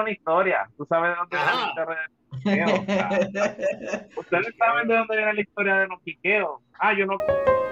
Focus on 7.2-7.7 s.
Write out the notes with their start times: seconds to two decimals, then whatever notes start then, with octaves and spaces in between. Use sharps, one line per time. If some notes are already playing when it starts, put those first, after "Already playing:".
Already playing: D#5
7.28 C#5
7.47 C5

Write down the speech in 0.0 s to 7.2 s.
una historia. Tú sabes de dónde viene la historia de Ustedes saben de dónde viene la historia de no quiqueo. Ah, yo no